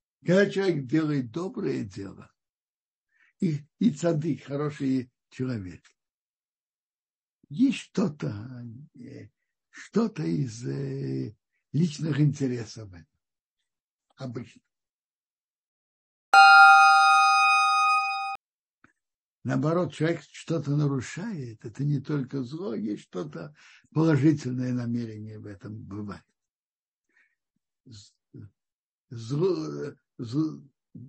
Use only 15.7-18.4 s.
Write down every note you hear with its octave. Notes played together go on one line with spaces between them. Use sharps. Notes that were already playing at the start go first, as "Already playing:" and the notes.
G5 D#6 F6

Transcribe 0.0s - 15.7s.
Когда человек делает доброе дело, и, и цадык, хороший человек, есть что-то, э, что-то из э, личных интересов. Обычно.